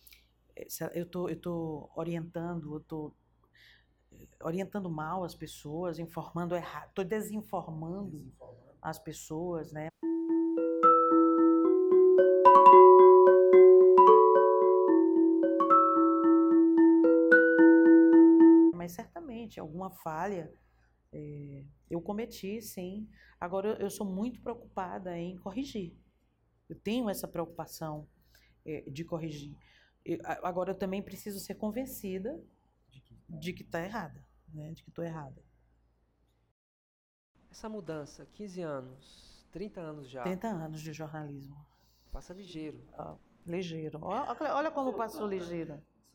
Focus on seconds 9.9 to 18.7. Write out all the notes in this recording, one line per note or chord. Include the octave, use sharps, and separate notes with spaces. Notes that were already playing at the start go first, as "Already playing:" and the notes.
E4
E4
B4
B4 E6
E4
E4
F#4
F#4
C#5
C#5 B5
C#6
B5
F#4
F#4
C#5
F#4
F#4
B5
A4 C#6
C#5
F#4
E4
E4
C#5
C#6
C#5 E6
E4
E4
E4
E4
B4
B4 F#6
E4
E4
E4
E4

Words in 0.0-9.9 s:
eu tô, eu tô orientando, eu tô orientando mal as pessoas, informando errado, estou desinformando, desinformando, as pessoas, né?